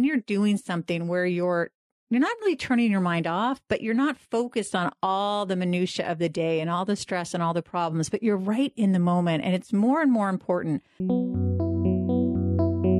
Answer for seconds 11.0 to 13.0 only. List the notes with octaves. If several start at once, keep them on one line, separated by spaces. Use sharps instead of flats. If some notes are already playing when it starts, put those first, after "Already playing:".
Already playing: F#3
B3
F#2
E4
F#3
B3
F#2
E4
F#3